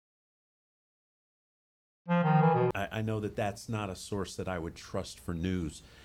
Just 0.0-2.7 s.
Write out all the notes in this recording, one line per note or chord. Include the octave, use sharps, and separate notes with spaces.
F3
D#3
E3
B2